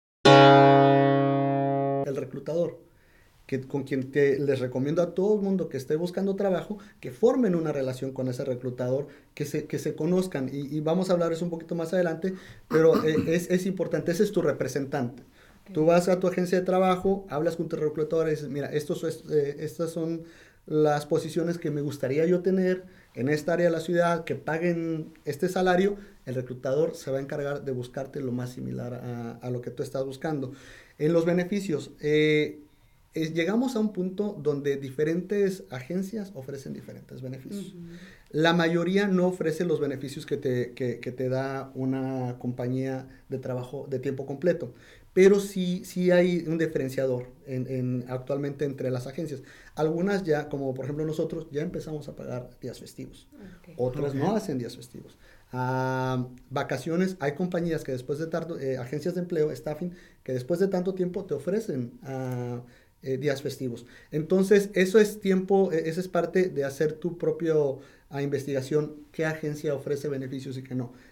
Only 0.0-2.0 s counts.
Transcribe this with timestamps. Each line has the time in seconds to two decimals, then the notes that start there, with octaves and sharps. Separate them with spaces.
0.25 C#3 C#4 D#4 B4